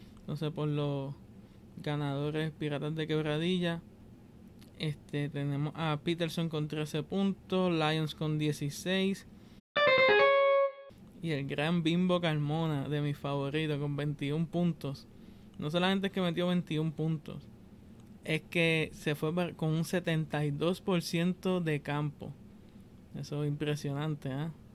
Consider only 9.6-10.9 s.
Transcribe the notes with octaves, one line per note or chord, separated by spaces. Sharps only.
D5
C5
C5
G#4
C#5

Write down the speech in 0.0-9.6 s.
Entonces, por los ganadores Piratas de Quebradilla, este, tenemos a Peterson con 13 puntos, Lions con 16